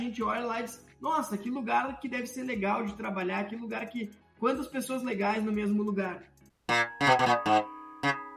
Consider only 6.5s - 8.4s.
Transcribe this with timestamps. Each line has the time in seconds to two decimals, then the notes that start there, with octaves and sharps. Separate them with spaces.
6.69 A#2
7.01 C#3
7.07 B2
7.19 B2
7.26 A#2
7.46 G#2
8.03 C#3